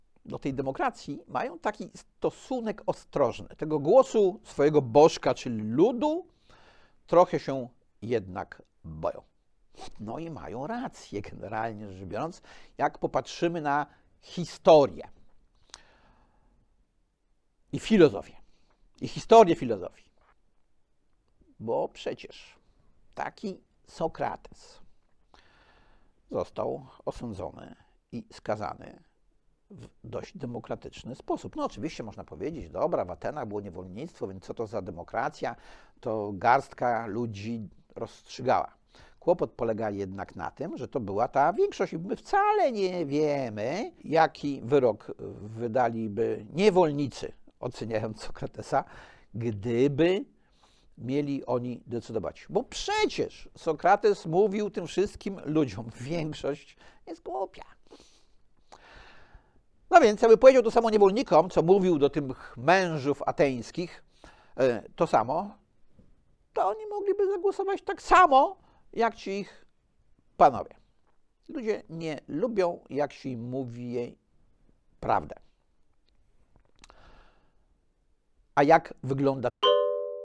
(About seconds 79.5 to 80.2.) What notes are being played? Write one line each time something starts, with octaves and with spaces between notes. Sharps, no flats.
G#4 B4 D5 C6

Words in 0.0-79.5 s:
do tej demokracji mają taki stosunek ostrożny. Tego głosu swojego bożka, czyli ludu, trochę się jednak boją. No i mają rację, generalnie rzecz biorąc, jak popatrzymy na historię i filozofię, i historię filozofii. Bo przecież taki Sokrates został osądzony i skazany w dość demokratyczny sposób. No oczywiście można powiedzieć, dobra, w Atenach było niewolnictwo, więc co to za demokracja, to garstka ludzi rozstrzygała. Kłopot polega jednak na tym, że to była ta większość i my wcale nie wiemy, jaki wyrok wydaliby niewolnicy, oceniając Sokratesa, gdyby mieli oni decydować. Bo przecież Sokrates mówił tym wszystkim ludziom, większość jest głupia. No więc, jakby powiedział to samo niewolnikom, co mówił do tych mężów ateńskich, e, to samo, to oni mogliby zagłosować tak samo, jak ci ich panowie. Ludzie nie lubią, jak się im mówi jej prawdę. A jak wygląda